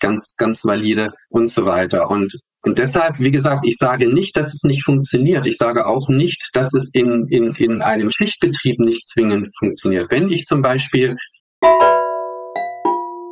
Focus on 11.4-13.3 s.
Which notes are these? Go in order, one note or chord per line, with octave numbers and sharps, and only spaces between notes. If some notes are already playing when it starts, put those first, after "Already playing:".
F#4 E5 B5
B4 D5 B5
F5
F4